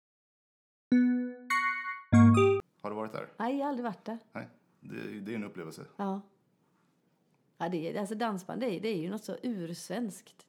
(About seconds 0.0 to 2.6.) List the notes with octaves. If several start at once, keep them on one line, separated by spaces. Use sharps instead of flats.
B3
C#6 F#6 A#6 C7 C#7
G#2 A#3 C#6
G4 D#6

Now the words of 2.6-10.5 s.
Har du varit där? Nej, jag har aldrig varit där. Nej. Det, det är en upplevelse. Ja. Ja, det är, alltså dansband, det är, det är ju något så ursvenskt.